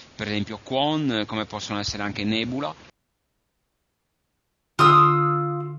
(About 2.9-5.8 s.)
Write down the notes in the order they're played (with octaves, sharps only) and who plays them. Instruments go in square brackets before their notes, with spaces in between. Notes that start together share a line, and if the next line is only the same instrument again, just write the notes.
[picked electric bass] D3 [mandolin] F4 D#6 E6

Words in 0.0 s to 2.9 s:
per esempio Quan come possono essere anche Nebula